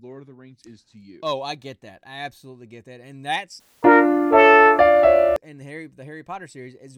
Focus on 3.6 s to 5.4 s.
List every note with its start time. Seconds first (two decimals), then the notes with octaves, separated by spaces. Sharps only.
3.84 D4 F4 A#4
4.32 A4 C#5 E5
4.79 D5 F5
5.03 C#5 E5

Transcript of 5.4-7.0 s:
and Harry the Harry Potter series is